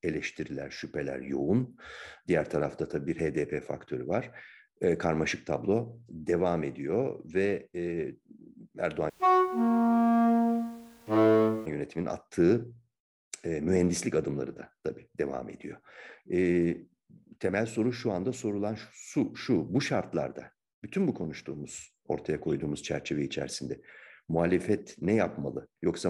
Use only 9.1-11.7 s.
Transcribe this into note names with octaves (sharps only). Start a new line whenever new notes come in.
F#4
A#3
A2